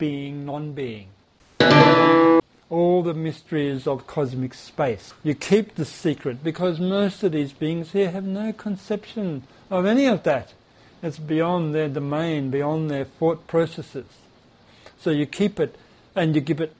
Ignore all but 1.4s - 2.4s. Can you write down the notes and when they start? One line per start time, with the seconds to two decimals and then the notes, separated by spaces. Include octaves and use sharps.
1.60 E3
1.70 D3
1.80 E3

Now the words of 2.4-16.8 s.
all the mysteries of cosmic space. You keep the secret because most of these beings here have no conception of any of that. It's beyond their domain, beyond their thought processes. So you keep it and you give it